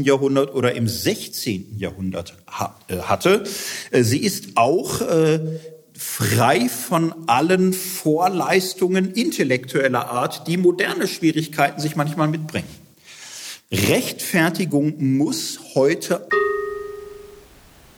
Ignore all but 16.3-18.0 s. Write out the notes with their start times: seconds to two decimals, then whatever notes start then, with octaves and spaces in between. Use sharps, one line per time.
16.31 G4 G#4 D#6 A#6